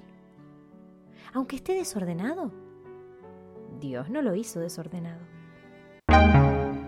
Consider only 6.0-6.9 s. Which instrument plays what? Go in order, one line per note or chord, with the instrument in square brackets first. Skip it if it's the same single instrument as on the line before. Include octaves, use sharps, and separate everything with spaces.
[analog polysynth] D#2 G#3 G5
C#3